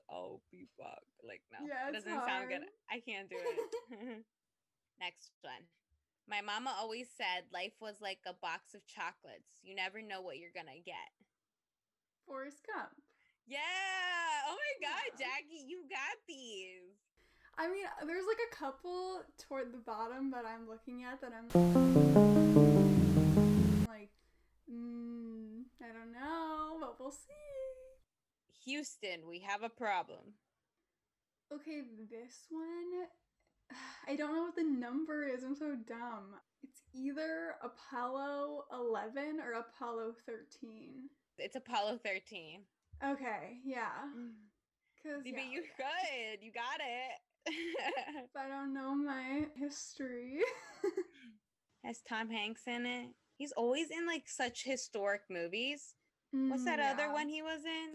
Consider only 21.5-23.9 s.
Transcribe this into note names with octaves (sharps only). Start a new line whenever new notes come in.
F3
C4
D3
G#3
D#4
D3
G3
F2
D#3
G#3
F2